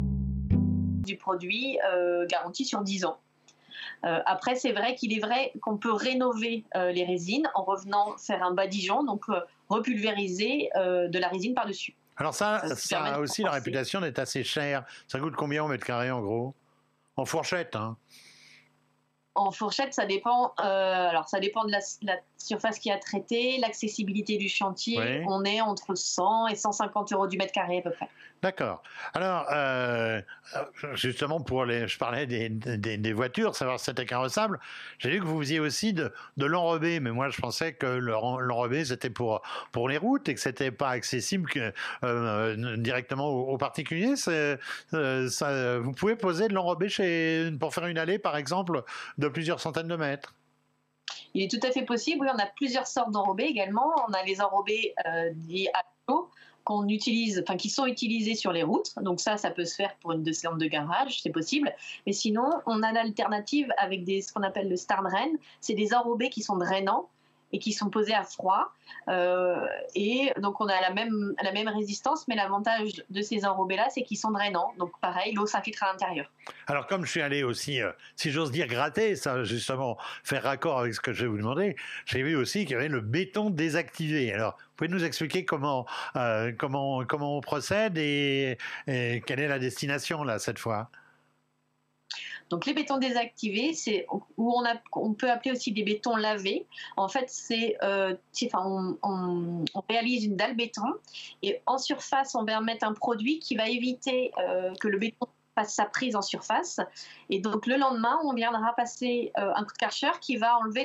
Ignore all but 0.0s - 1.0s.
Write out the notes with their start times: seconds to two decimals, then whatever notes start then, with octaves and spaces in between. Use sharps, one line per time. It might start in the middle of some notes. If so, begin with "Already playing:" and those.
Already playing: C#2 C#3 G3
0.50 F#2 E3 G3 B3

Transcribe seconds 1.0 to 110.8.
du produit euh, garantie sur 10 ans. Euh, après, c'est vrai qu'il est vrai qu'on peut rénover les résines en revenant faire un badigeon, donc repulvériser de la résine par-dessus. Alors ça, Ça, a aussi la réputation d'être assez cher. Ça coûte combien au mètre carré en gros? En fourchette, hein En fourchette, ça dépend. euh, alors, ça dépend de la, la surface qui a traité, l'accessibilité du chantier, Oui. on est entre 100 et 150 euros du mètre carré à peu près. D'accord. Alors, euh, justement, pour les, je parlais des, des, des voitures, savoir si c'était carrossable. J'ai vu que vous faisiez aussi de, de l'enrobé, mais moi, je pensais que le- l'enrobé c'était pour pour les routes et que c'était pas accessible que, euh, directement aux, aux particuliers. Euh, ça, vous pouvez poser de l'enrobé pour faire une allée, par exemple, de plusieurs centaines de mètres. Il est tout à fait possible. Oui, on a plusieurs sortes d'enrobés également. On a les enrobés euh, à qu'on utilise, enfin qui sont utilisés sur les routes. Donc ça, ça peut se faire pour une descente de garage, c'est possible. Mais sinon, on a l'alternative avec des ce qu'on appelle le star drain. C'est des enrobés qui sont drainants et qui sont posés à froid. Euh, et donc on a la même la même résistance, mais l'avantage de ces enrobés là, c'est qu'ils sont drainants. Donc pareil, l'eau s'infiltre à l'intérieur. Alors, comme je suis allé aussi, euh, si j'ose dire, gratter, ça justement faire raccord avec ce que je vais vous demander, j'ai vu aussi qu'il y avait le béton désactivé. Alors, vous pouvez nous expliquer comment euh, comment comment on procède et quelle est la destination là cette fois? Donc les bétons désactivés, c'est où on, peut appeler aussi des bétons lavés. En fait, c'est euh, on, réalise une dalle béton et en surface, on va mettre un produit qui va éviter euh, que le béton fasse sa prise en surface. Et donc le lendemain, on viendra passer euh, un coup de karcher qui va enlever